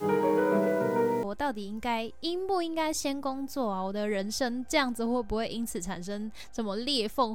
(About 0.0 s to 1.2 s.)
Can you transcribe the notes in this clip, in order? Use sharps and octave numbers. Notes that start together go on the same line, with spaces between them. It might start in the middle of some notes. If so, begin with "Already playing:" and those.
Already playing: G2 D#3 G#4
A#4
D#4 C#5
B4
G3 E5
B4
B2 A#4
A#4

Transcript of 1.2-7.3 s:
我到底应该应不应该先工作啊？我的人生这样子会不会因此产生什么裂缝？